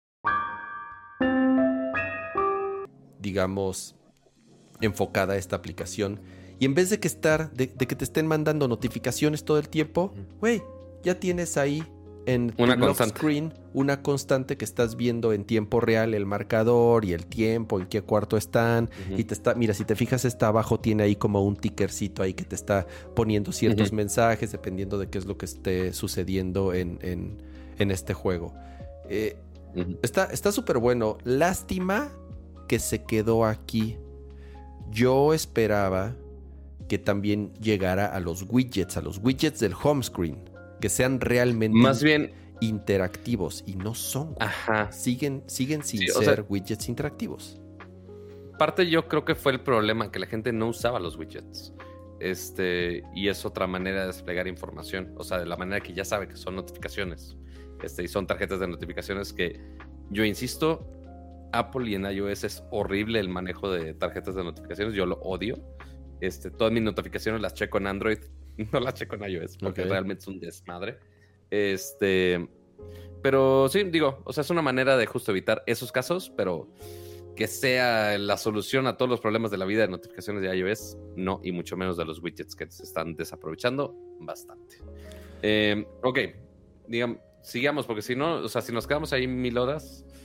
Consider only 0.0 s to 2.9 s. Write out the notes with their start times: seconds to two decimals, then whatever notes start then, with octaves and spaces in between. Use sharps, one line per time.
0.24 A#5 C#6 D6 G6 G#6
1.21 C4 G5 A6 F7
1.58 E5
1.94 D#6 G#6 A#6 D#7 E7
2.35 G4 D6 D#6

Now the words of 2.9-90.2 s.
digamos, enfocada a esta aplicación. Y en vez de que estar, de, de que te estén mandando notificaciones todo el tiempo, güey, ya tienes ahí en una constante. screen una constante que estás viendo en tiempo real el marcador y el tiempo, en qué cuarto están. Y te está, mira, si te fijas, está abajo, tiene ahí como un tickercito ahí que te está poniendo ciertos mensajes dependiendo de qué es lo que esté sucediendo en, en, este juego. Eh, está súper bueno. Lástima que se quedó aquí. Yo esperaba que también llegara a los widgets, a los widgets del home screen que sean realmente más bien interactivos y no son. Ajá. Siguen, siguen sin ser widgets interactivos. Parte yo creo que fue el problema, que la gente no usaba los widgets. Este, y es otra manera de desplegar información. O sea, de la manera que ya sabe que son notificaciones. Este, y son tarjetas de notificaciones que yo insisto, Apple y en iOS es horrible el manejo de tarjetas de notificaciones. Yo lo odio. Este, todas mis notificaciones las checo en Android no la checo en iOS porque realmente es un desmadre. Este, pero sí, digo, o sea, es una manera de justo evitar esos casos, pero que sea la solución a todos los problemas de la vida de notificaciones de iOS, no, y mucho menos de los widgets que se están desaprovechando bastante. Eh, ok, digamos, sigamos, porque si no, o sea, si nos quedamos ahí mil horas,